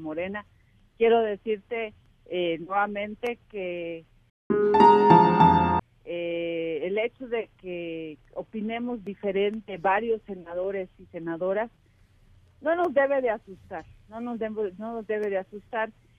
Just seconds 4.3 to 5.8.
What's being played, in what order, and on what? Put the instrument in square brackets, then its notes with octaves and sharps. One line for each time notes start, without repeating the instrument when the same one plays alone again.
[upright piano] G#3
A5
G#3 A#5
F3 A5
F2 A5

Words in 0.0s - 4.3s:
Morena. Quiero decirte eh, nuevamente que